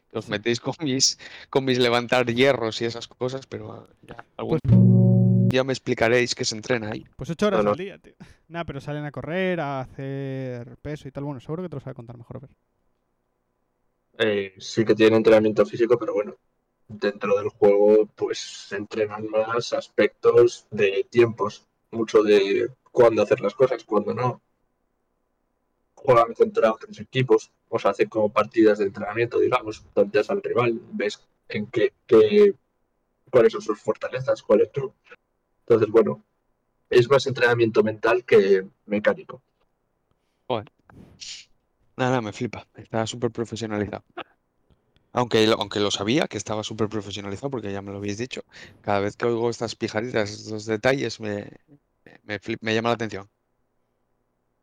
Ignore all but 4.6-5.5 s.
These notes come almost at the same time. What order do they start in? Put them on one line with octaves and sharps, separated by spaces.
C#3 A#2 F#3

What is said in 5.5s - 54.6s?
día me explicaréis qué se entrena ahí. Pues ocho horas No, no. al día, tío. Nada, pero salen a correr, a hacer peso y tal. Bueno, seguro que te lo sabe contar mejor. A ver. Eh, sí que tiene entrenamiento físico, pero bueno, dentro del juego pues se entrenan más aspectos de tiempos, mucho de cuándo hacer las cosas, cuándo no. Juegan contra otros equipos, o sea, hacen como partidas de entrenamiento, digamos, tanteas al rival, ves en qué, qué- cuáles son sus fortalezas, cuáles no. Entonces, bueno, es más entrenamiento mental que mecánico. Nada, me flipa. Está súper profesionalizado. Aunque, aunque lo sabía que estaba súper profesionalizado, porque ya me lo habéis dicho. Cada vez que oigo estas pijaritas, estos detalles, me, me, flip- me llama la atención.